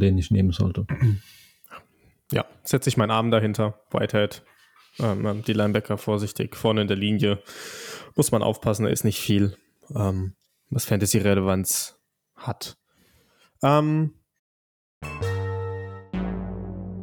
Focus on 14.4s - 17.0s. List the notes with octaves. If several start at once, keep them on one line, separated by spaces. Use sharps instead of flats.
D#2 D3 C6 C#6 E7
G2 A#4 A5 E6 A#6
A1 G2 F#3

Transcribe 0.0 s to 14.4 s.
den nicht nehmen sollte. Ja, setze ich meinen Arm dahinter. Whitehead. Ähm, ähm, die Linebacker vorsichtig. Vorne in der Linie muss man aufpassen, da ist nicht viel, ähm, was Fantasy-Relevanz hat. Ähm,